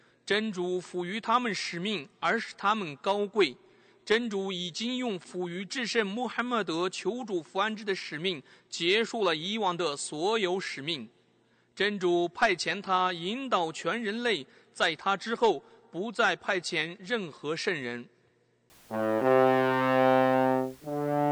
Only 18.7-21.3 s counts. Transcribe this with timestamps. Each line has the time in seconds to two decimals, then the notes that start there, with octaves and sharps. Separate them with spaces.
18.90 A2
19.22 C3
20.84 D3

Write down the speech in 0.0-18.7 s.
真主赋予他们使命，而使他们高贵。真主已经用赋予至圣穆罕默德求主福安之的使命结束了以往的所有使命。真主派遣他引导全人类，在他之后不再派遣任何圣人。